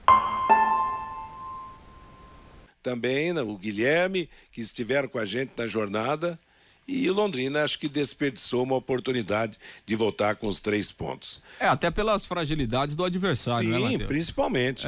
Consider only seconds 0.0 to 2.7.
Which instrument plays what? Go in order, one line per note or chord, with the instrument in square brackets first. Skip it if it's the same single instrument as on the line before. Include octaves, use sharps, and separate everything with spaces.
[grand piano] C6
[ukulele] A5